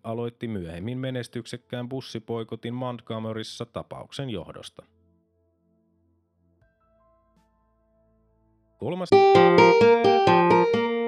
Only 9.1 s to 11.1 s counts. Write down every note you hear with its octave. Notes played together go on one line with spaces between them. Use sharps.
G4
F3
A#4
A#3
G4
F3
A#4
A#3